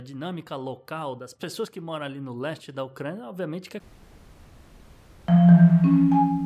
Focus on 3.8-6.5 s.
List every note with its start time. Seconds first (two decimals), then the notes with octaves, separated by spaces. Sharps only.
5.28 F3
5.49 E3
5.84 C#4
6.12 G#5